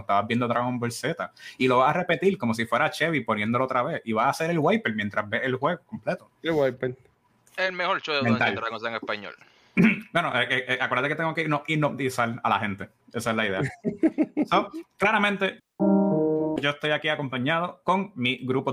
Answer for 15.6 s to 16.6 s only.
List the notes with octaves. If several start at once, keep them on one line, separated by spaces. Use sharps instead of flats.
G3 D#4
D#3
D#4